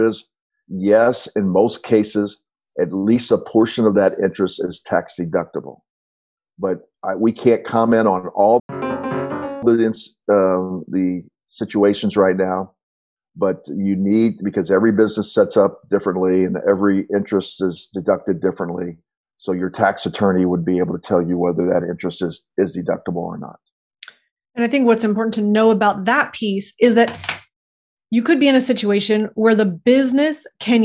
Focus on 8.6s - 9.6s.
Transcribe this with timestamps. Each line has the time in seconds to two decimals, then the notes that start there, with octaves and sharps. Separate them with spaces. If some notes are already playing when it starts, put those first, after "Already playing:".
8.69 F#2 C#3
8.82 C4
8.89 F#1 C#4
9.03 C4
9.11 F#2 C#3
9.18 C#4
9.30 F#1 D4
9.43 C#4